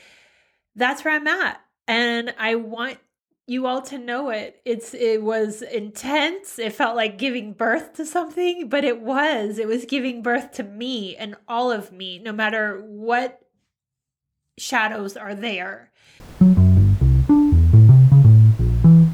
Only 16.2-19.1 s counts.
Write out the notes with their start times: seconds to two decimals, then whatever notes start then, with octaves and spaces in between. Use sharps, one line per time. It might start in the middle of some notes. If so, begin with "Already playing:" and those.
16.41 F#3
16.57 F#2
16.77 G1
17.01 C2
17.29 D4
17.52 E2
17.73 A2
17.89 C3
18.12 C#3
18.24 A2
18.59 A#1
18.84 E3